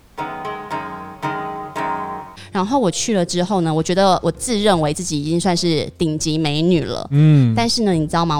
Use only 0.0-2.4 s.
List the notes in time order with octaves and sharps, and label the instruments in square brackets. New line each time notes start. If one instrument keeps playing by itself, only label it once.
[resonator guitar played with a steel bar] F#2 D#3 G#3 B3
G#3
F#2 D#3 G#3
F#2 D#3 G#3
F#2 D#3 G#3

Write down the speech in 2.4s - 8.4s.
然后我去了之后呢，我觉得我自认为自己已经算是顶级美女了，嗯，但是呢，你知道吗？